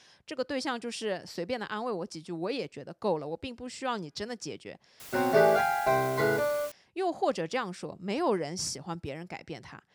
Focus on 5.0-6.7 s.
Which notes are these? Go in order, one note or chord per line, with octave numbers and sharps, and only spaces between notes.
B2 F#3 C4
E3 A3 D4 G4 G#4 B4
F5 G5 G#5 B5
C2 C5 E5 G5
A2 C#3 B4 B5 C6
D4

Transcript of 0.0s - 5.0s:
这个对象就是随便的安慰我几句，我也觉得够了。我并不需要你真的解决。